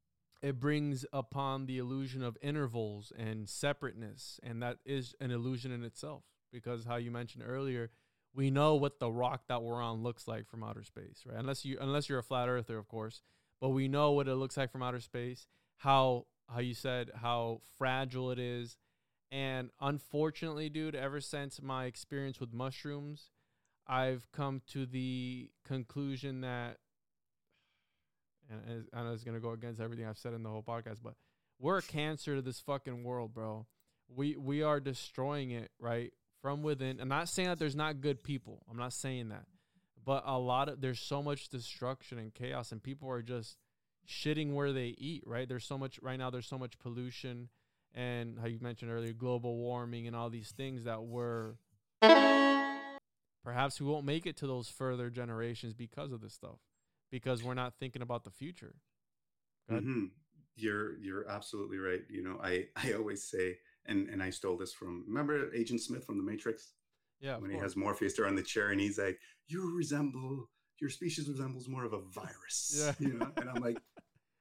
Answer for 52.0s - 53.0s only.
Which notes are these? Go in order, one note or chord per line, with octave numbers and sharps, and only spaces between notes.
A3
E4
C#4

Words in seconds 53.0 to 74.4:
perhaps we won't make it to those further generations because of this stuff, because we're not thinking about the future. Mhm. You're you're absolutely right. You know, I I always say, and and I stole this from remember Agent Smith from The Matrix Yeah, when he has Morpheus there on the chair, and he's like, "You resemble your species resembles more of a virus." Yeah. you know, and I'm like,